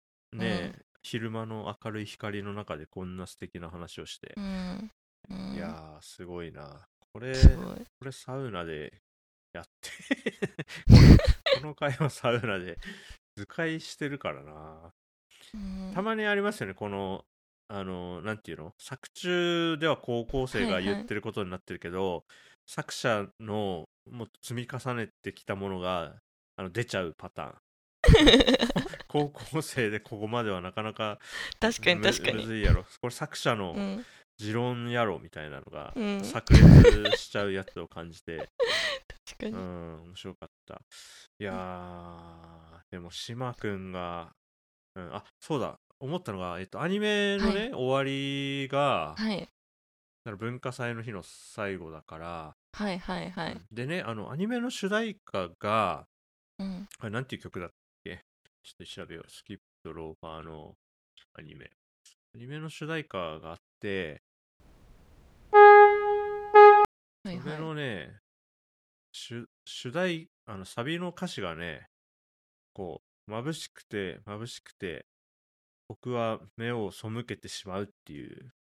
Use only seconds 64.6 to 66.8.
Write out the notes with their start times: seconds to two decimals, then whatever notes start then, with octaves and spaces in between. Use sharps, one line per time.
65.54 G#4
66.55 G#4